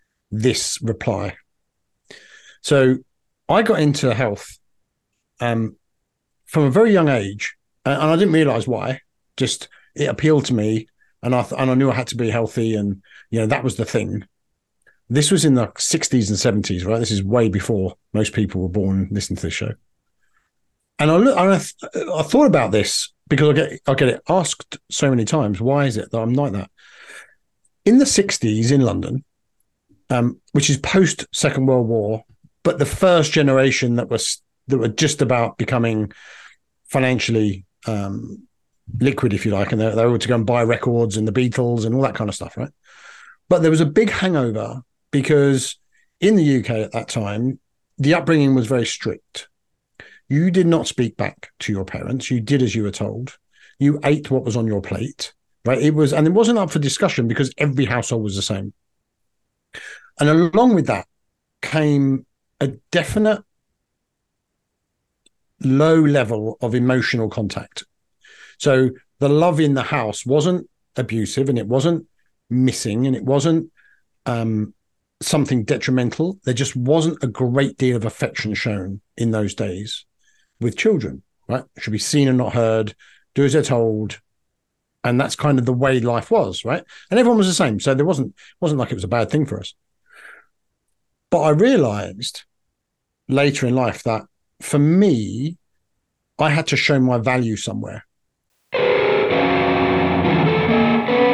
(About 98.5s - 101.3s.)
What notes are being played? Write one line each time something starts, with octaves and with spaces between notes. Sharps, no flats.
G#4 B4 C5
F2 C#4 F#4 B4 D#5 F5
D3 E3 G3 F4
E2 C#3 A4
A#3 A4 D#5
B3 C#4 B4